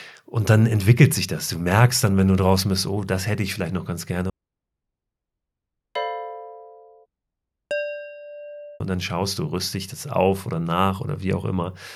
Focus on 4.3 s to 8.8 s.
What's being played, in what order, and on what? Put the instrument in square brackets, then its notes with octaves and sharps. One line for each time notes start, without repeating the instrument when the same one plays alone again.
[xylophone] A4 C5 D5 F5 B5
[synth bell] D5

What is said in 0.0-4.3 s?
Und dann entwickelt sich das. Du merkst dann, wenn du draußen bist, oh, das hätte ich vielleicht noch ganz gerne.